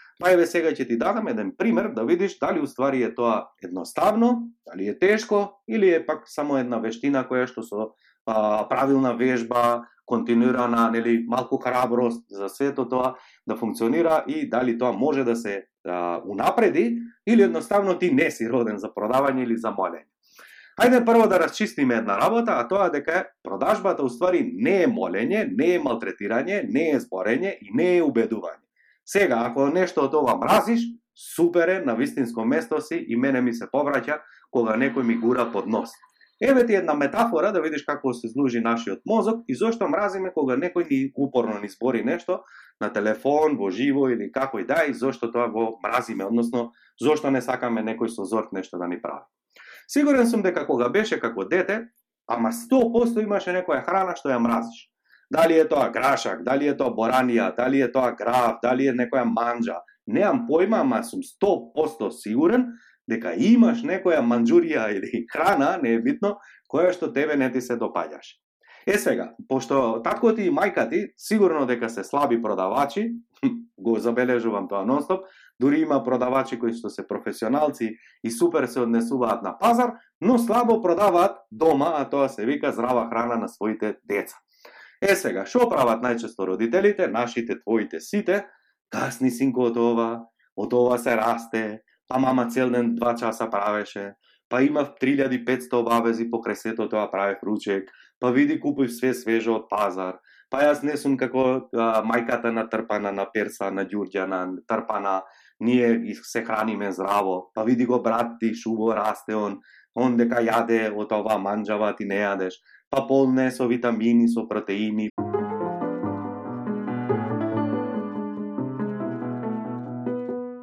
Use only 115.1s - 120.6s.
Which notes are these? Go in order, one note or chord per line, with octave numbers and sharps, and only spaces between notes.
G#2 F4
G#4
G#3
A4
F3
F4
B3 D4
G#2 D4
B3
B2
G#3
B2
A2 G#4
A2 D4
E4
A2 D4
B3
G#3
G#3
G#3
C3
G#3
B2 E4
B2
A3
B2
B2
B3
B3